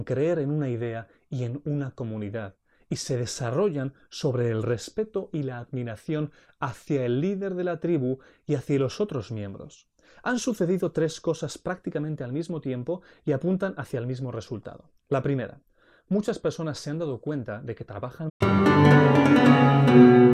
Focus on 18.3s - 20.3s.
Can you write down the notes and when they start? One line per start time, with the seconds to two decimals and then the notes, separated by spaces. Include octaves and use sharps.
18.42 G2 G3
18.66 D3 D4
18.85 B3
18.91 C#3 C#4
19.15 D4
19.25 C#4
19.36 B3
19.46 C#3 C#4
19.87 B2 B3